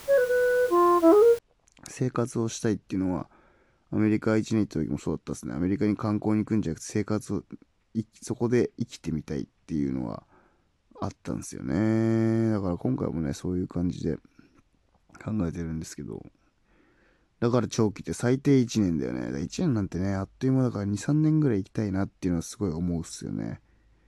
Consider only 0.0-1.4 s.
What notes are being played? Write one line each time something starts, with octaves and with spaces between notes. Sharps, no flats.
C#5
B4
B4
F4
E4
G#4
A#4